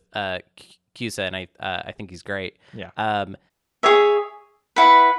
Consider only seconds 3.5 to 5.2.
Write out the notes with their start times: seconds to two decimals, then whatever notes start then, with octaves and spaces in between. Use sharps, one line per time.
3.83 G#4 C#5 E5
4.76 E4 B4 F#5